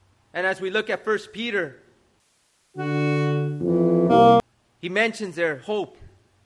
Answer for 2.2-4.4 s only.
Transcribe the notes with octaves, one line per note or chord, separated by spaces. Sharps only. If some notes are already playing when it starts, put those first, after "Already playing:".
D3 F#4
F2 E3
C2 A#3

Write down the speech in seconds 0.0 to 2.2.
And as we look at 1 Peter,